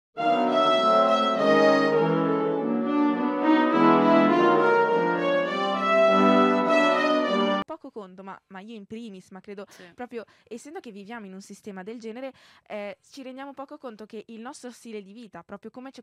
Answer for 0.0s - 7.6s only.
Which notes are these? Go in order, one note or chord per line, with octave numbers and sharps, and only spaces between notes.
D#3 F#3 B3 D4 F5
E5
F#3 A3 C4
E5
D#3 G#3 C#4 D#5
E3 G#3 C#4 A#4
A4
F#3 A#3 D4
D4
F#3 B3 D4
D#4
E3 G#3 B3 D4 E4
E4
D#3 F#3 A3 F4
A#4
F3 G#3 B3 D4 A#4
C#5
G3 C4 D5
E5
G3 B3 D4
F#3 B3 D4 E5
D#5
G3 A#3 D4 D5